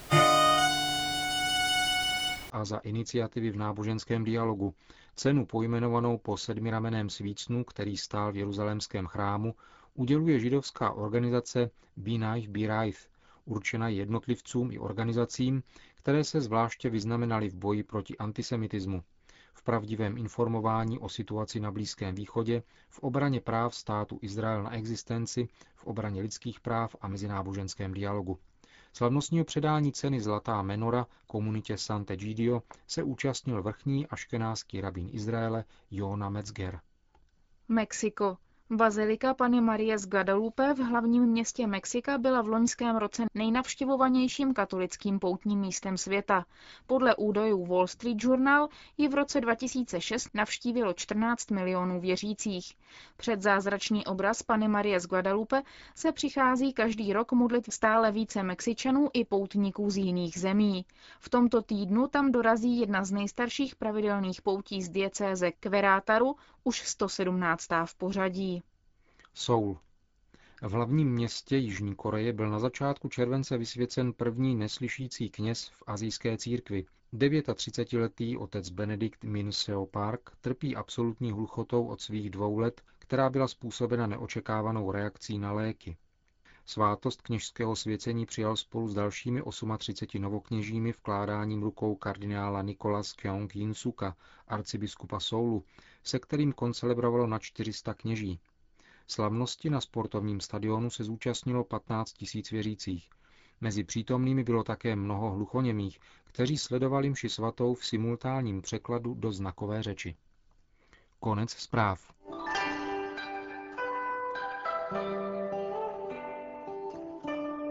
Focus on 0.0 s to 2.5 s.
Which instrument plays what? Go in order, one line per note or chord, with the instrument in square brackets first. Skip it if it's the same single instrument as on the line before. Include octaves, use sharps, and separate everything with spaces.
[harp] D3 F4 C7 [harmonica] D#5 F#5
[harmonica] F#5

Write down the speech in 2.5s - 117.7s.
a za iniciativy v náboženském dialogu. Cenu pojmenovanou po sedmirameném svícnu, který stál v jeruzalémském chrámu, uděluje židovská organizace B'nai B'Raith, určena jednotlivcům i organizacím, které se zvláště vyznamenaly v boji proti antisemitismu v pravdivém informování o situaci na Blízkém východě, v obraně práv státu Izrael na existenci, v obraně lidských práv a mezináboženském dialogu. Slavnostního předání ceny Zlatá menora komunitě Sant'Egidio se účastnil vrchní aškenáský rabín Izraele Jona Metzger. Mexiko. Bazilika Pany Marie z Guadalupe v hlavním městě Mexika byla v loňském roce nejnavštěvovanějším katolickým poutním místem světa. Podle údajů Wall Street Journal ji v roce 2006 navštívilo 14 milionů věřících. Před zázračný obraz Pany Marie z Guadalupe se přichází každý rok modlit stále více Mexičanů i poutníků z jiných zemí. V tomto týdnu tam dorazí jedna z nejstarších pravidelných poutí z diecéze Kverátaru, už 117. v pořadí. Soul. V hlavním městě Jižní Koreje byl na začátku července vysvěcen první neslyšící kněz v azijské církvi. 39-letý otec Benedikt Min Seo Park trpí absolutní hluchotou od svých dvou let, která byla způsobena neočekávanou reakcí na léky. Svátost kněžského svěcení přijal spolu s dalšími 38 novokněžími vkládáním rukou kardinála Nikolas Kyong Jinsuka, arcibiskupa Soulu, se kterým koncelebrovalo na 400 kněží. Slavnosti na sportovním stadionu se zúčastnilo 15 tisíc věřících. Mezi přítomnými bylo také mnoho hluchoněmých, kteří sledovali mši svatou v simultánním překladu do znakové řeči. Konec zpráv.